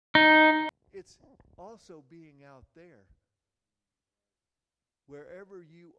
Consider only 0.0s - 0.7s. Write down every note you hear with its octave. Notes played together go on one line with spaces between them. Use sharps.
D#4